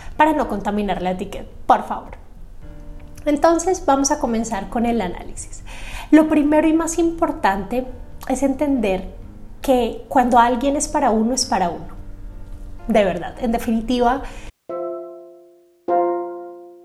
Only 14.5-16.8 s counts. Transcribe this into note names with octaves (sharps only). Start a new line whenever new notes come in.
F4 C5 E5
F4 C5 F5 A#5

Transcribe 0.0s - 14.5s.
para no contaminar la etiqueta, por favor. Entonces vamos a comenzar con el análisis. Lo primero y más importante es entender que cuando alguien es para uno, es para uno de verdad. En definitiva,